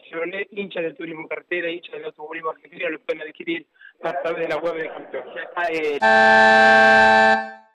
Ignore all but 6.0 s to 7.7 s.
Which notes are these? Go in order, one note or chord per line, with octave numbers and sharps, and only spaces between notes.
A3 G5 A5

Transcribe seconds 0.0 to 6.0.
Chevrolet, hinchas del turismo cartera, hinchas del automovilismo argentino lo pueden adquirir a través de la web de campeones. Ya está eh,